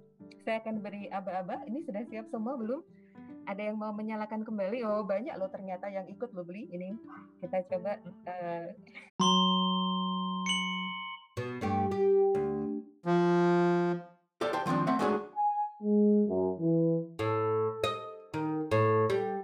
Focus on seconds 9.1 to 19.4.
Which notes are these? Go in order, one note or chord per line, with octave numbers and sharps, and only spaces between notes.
F#3 A#5 C6 G7
C#7 F#7
B2
G2 A3 G4
G4
D2
F3
G4 A4 C5 D5
G4 C5 G5 A5
D#3 F3 A#3 C4 D4
A3 C4 E5 F#5
G#3 A3 D4 F#4 G#4 C#5
G#5
G#3
F#2
E3
A2
D#5
D#3
A2
G3